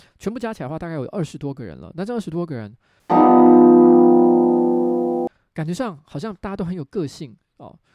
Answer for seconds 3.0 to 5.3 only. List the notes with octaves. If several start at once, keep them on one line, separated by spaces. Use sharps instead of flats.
F3 G3 B3 D#4